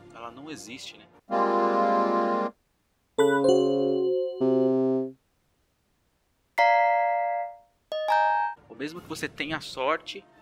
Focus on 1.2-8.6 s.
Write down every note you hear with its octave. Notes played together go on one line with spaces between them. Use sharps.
G3 G#3 A#3 C4 F4
C#3 A4 B5 F#6
F#4 C5
C3
D5 F5 A#5 B6 C7
D#5
G#5 A#5 G6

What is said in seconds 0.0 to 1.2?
ela não existe, né?